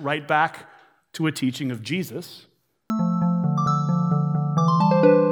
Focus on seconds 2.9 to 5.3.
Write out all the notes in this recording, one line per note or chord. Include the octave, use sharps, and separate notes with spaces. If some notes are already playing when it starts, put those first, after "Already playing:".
Already playing: A3 E6
F3
F3
D3
D6
D3 E6
F3
D3
D3
E3 D6
C6
G3 A5
C5
D4 B4